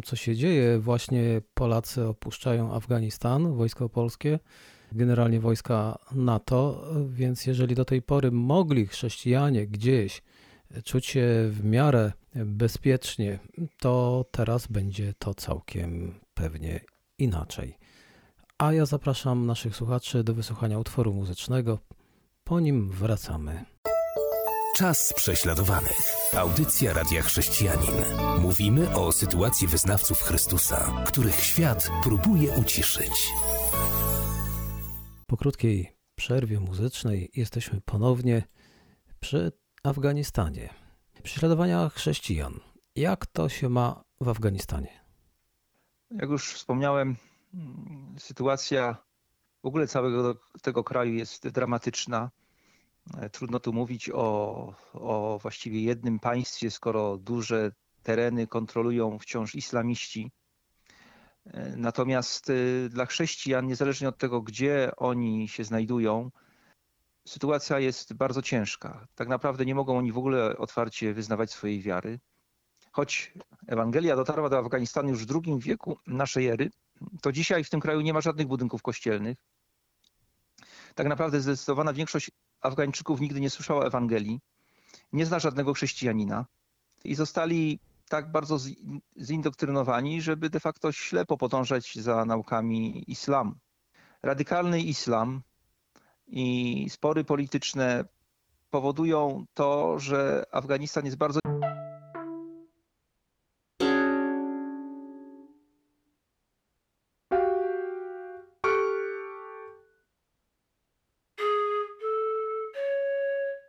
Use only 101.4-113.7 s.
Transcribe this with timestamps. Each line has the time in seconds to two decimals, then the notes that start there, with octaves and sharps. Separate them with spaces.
101.45 D3
101.62 E5
102.15 E4
103.80 C#4 D4 F#4 G#4
107.31 F#4 G4 F5 G5
108.64 G4 A4 C#6 F6 F#6 D7
111.38 G#4
112.00 A4
112.74 C#5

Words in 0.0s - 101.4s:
co się dzieje. Właśnie Polacy opuszczają Afganistan, wojsko polskie, generalnie wojska NATO, więc jeżeli do tej pory mogli chrześcijanie gdzieś czuć się w miarę bezpiecznie, to teraz będzie to całkiem pewnie inaczej. A ja zapraszam naszych słuchaczy do wysłuchania utworu muzycznego. Po nim wracamy. Czas prześladowanych. Audycja Radia Chrześcijanin. Mówimy o sytuacji wyznawców Chrystusa, których świat próbuje uciszyć. Po krótkiej przerwie muzycznej jesteśmy ponownie przy Afganistanie. Prześladowania chrześcijan. Jak to się ma w Afganistanie? Jak już wspomniałem, sytuacja w ogóle całego tego kraju jest dramatyczna. Trudno tu mówić o, o właściwie jednym państwie, skoro duże tereny kontrolują wciąż islamiści. Natomiast y, dla chrześcijan, niezależnie od tego, gdzie oni się znajdują, sytuacja jest bardzo ciężka. Tak naprawdę nie mogą oni w ogóle otwarcie wyznawać swojej wiary. Choć Ewangelia dotarła do Afganistanu już w II wieku naszej ery, to dzisiaj w tym kraju nie ma żadnych budynków kościelnych. Tak naprawdę zdecydowana większość Afgańczyków nigdy nie słyszała Ewangelii, nie zna żadnego chrześcijanina i zostali tak bardzo zindoktrynowani, żeby de facto ślepo podążać za naukami islamu. Radykalny islam i spory polityczne powodują to, że Afganistan jest bardzo